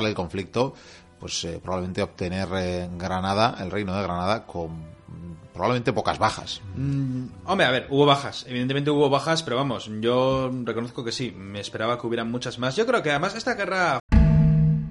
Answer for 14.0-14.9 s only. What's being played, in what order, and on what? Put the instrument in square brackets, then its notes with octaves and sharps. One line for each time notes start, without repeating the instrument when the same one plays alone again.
[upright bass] D#3 A3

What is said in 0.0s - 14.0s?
el conflicto, pues eh, probablemente obtener eh, Granada, el reino de Granada, con probablemente pocas bajas. Mm, hombre, a ver, hubo bajas. Evidentemente hubo bajas, pero vamos, yo reconozco que sí. Me esperaba que hubieran muchas más. Yo creo que además esta guerra